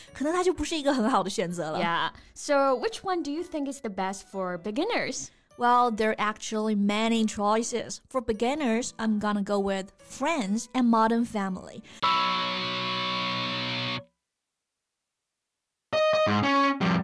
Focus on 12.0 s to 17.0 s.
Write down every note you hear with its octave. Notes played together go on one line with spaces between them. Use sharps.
B1 F#3 B5 C#6 E6
D#5
D#5
G#2
C#4
F2 G3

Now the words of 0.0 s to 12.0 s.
可能它就不是一个很好的选择了。Yeah. So which one do you think is the best for beginners? Well, there are actually many choices. For beginners, I'm gonna go with Friends and Modern Family.